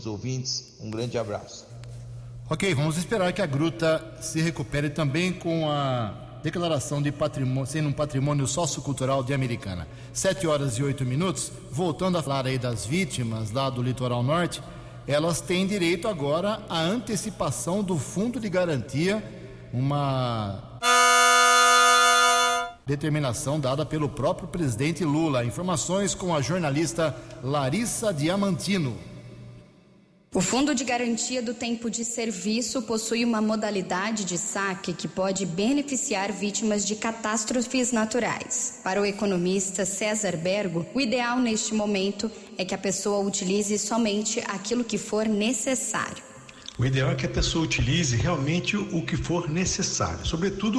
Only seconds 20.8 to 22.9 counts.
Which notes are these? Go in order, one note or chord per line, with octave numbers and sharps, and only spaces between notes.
B3 F5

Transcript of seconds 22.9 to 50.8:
determinação dada pelo próprio presidente Lula. Informações com a jornalista Larissa Diamantino. O Fundo de Garantia do Tempo de Serviço possui uma modalidade de saque que pode beneficiar vítimas de catástrofes naturais. Para o economista César Bergo, o ideal neste momento é que a pessoa utilize somente aquilo que for necessário. O ideal é que a pessoa utilize realmente o que for necessário, sobretudo